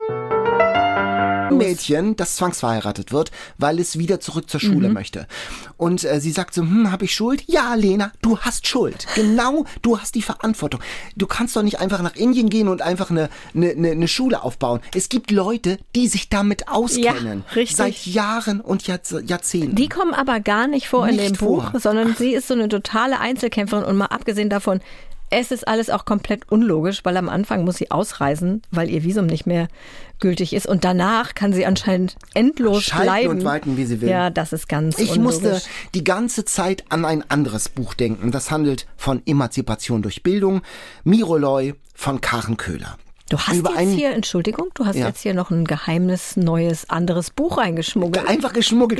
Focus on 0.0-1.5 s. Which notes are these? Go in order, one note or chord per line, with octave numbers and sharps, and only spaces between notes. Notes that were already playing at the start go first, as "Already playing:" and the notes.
Already playing: A4
B2
G3 A4
A#4
G3
E5
G2 F5
G3
G2